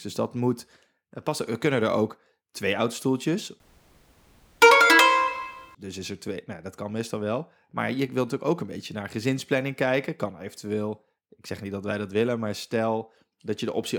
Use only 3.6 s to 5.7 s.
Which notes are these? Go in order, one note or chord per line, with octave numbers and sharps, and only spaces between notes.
A#4
C#5
F5
E4
C5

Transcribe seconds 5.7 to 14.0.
Dus is er twee. Nou, dat kan meestal wel. Maar je wilt natuurlijk ook een beetje naar gezinsplanning kijken. Kan eventueel ik zeg niet dat wij dat willen, maar stel dat je de optie